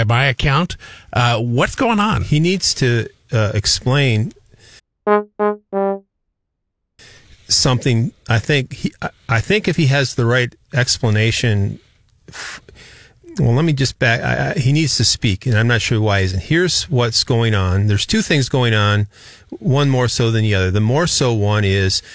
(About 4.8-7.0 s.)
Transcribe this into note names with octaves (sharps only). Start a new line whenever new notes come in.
G#3
G#3
G3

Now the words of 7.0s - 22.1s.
something. I think he, I- I think if he has the right explanation, f- well, let me just back. I, I, he needs to speak, and I'm not sure why he isn't. Here's what's going on. There's two things going on. One more so than the other. The more so one is